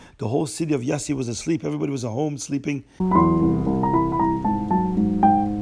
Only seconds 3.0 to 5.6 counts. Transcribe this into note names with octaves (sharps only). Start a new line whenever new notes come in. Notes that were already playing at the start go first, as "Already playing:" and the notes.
Already playing: F#3
B5
E2 C6
C2
C2
A#5
E3 B5
B5
C2 A#5
G#2 A5
F#3 A5
G#2
G#2 G5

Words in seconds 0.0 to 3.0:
The whole city of Yassi was asleep. Everybody was at home sleeping.